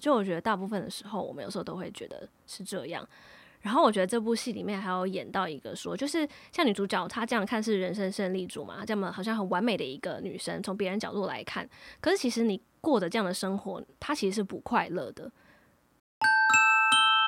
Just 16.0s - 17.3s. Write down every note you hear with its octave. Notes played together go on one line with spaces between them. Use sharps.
A5 G6
E6 E7
E6 G7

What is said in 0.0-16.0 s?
就我觉得大部分的时候，我们有时候都会觉得是这样。然后我觉得这部戏里面还有演到一个说，就是像女主角她这样看是人生胜利组嘛，这么好像很完美的一个女生，从别人角度来看，可是其实你过着这样的生活，她其实是不快乐的。